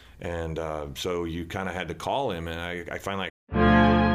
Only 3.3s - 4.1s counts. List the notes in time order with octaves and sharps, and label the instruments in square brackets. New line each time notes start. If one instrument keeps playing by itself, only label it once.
[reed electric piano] D2 B2 A3 [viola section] D3 F3 G#5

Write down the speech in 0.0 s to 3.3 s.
And uh, so you kind of had to call him, and I, I finally I